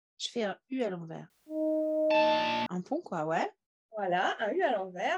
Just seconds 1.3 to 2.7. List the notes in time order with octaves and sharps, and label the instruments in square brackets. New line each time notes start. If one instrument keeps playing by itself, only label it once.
[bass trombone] D#4
[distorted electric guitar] A#2 A5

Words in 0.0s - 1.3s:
Je fais un U à l'envers.